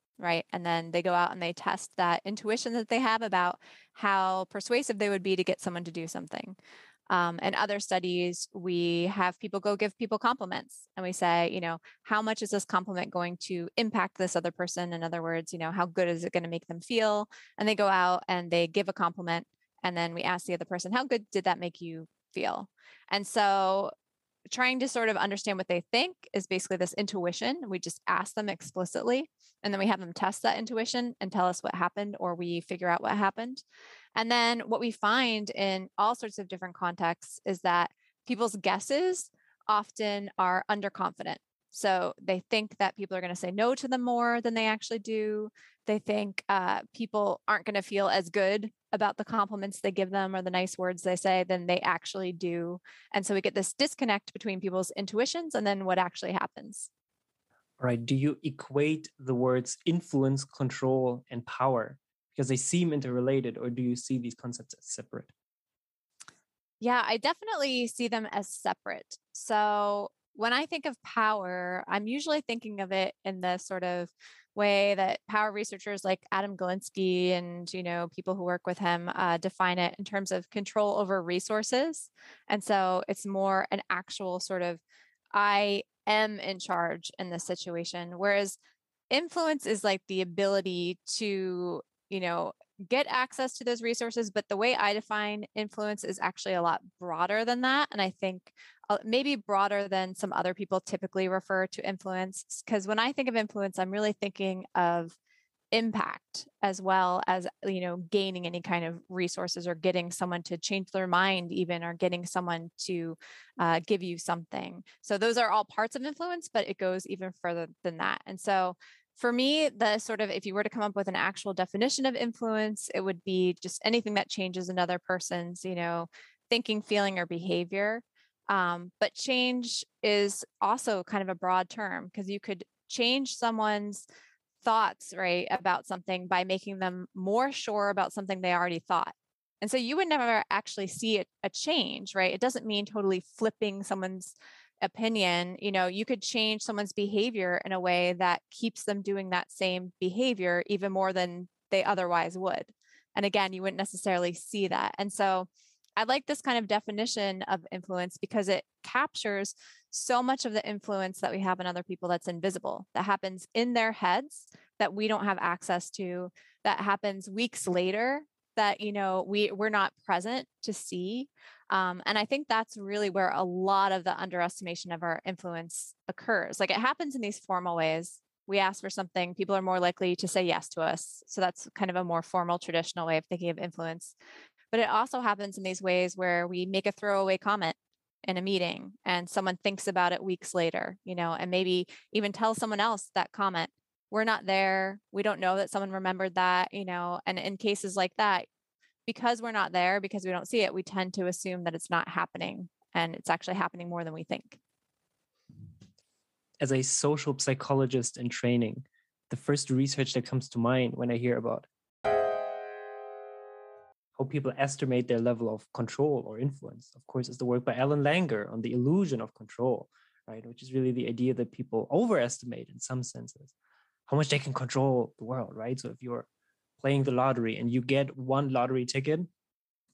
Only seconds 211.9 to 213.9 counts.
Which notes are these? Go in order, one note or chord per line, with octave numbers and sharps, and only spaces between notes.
G#4 C5 D#5 E5 F#5 G5